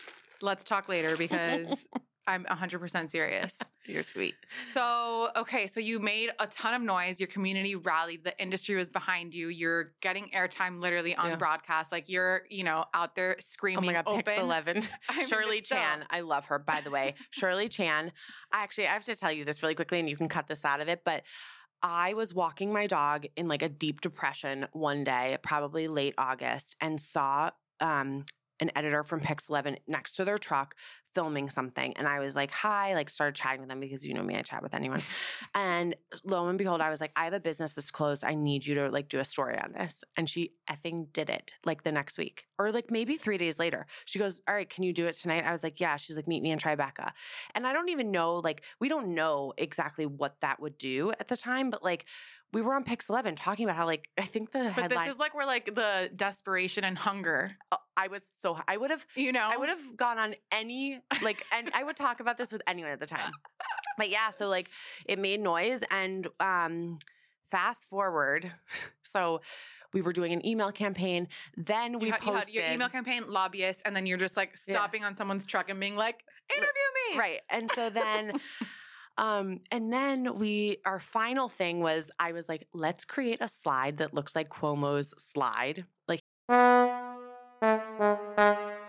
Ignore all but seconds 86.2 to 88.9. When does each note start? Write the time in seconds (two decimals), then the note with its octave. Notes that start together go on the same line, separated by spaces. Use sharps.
86.49 B3
87.62 A3
88.00 G#3
88.38 G#3